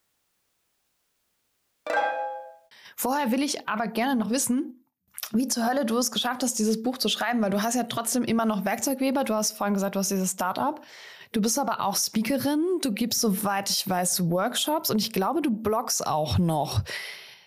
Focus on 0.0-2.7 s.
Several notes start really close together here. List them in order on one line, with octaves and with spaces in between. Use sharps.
D5 E5 C5 G#5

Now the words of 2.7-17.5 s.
Vorher will ich aber gerne noch wissen, wie zur Hölle du es geschafft hast, dieses Buch zu schreiben, weil du hast ja trotzdem immer noch Werkzeugweber. Du hast vorhin gesagt, du hast dieses Startup. Du bist aber auch Speakerin. Du gibst, soweit ich weiß, Workshops und ich glaube, du bloggst auch noch.